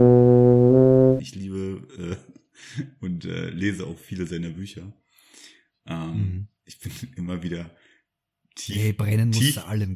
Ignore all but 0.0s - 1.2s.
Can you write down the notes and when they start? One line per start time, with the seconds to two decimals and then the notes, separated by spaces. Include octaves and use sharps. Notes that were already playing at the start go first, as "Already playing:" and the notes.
Already playing: B2
0.70 C3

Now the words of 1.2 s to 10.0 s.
Ich liebe äh, und äh, lese auch viele seiner Bücher. Ähm, Mhm. Ich bin immer wieder tief, Hey, brennen muss tief, Salem.